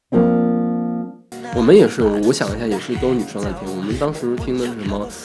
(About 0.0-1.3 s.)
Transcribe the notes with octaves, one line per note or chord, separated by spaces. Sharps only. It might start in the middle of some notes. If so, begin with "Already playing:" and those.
F3 A#3 C4 D4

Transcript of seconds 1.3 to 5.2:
我们也是，我想了一下，也是都是女生在听。我们当时听的是什么